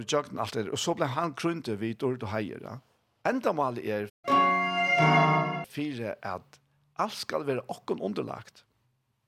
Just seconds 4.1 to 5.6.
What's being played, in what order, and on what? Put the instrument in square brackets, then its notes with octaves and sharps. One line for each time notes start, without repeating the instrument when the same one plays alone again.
[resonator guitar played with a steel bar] F#3 C#4 C#5 [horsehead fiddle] F5
[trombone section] D3 D#3 [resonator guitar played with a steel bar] F#3 B3